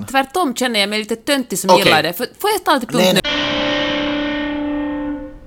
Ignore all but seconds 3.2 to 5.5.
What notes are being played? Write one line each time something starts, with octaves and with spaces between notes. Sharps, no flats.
C4 D4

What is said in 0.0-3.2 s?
tvärtom känner jag mig lite töntig som Okej. gillar det. För, får jag ta lite punkt Nej, nu?